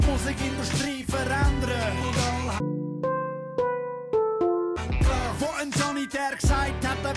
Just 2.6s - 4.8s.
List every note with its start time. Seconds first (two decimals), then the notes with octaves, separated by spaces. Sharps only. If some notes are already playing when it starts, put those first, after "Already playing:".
Already playing: D3 F3 A3 B4
3.03 C5
3.58 B4
4.13 A4
4.41 F4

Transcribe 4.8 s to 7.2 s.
Wo ein Sanitär gesagt hat, er